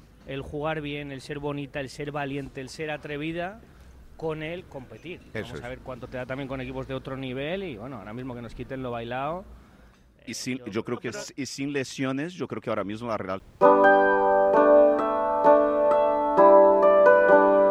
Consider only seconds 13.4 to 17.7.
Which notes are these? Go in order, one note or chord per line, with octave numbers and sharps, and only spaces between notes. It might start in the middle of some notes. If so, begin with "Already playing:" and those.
G3 B3 D4
G5
A3 D4
E5
A3 D4
E5
G3 E4
D5
B4
G3 D4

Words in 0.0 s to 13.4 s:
el jugar bien, el ser bonita, el ser valiente, el ser atrevida con el competir. Eso Vamos es. a ver cuánto te da también con equipos de otro nivel y bueno, ahora mismo que nos quiten lo bailado. Y sin, yo creo que y sin lesiones, yo creo que ahora mismo la Real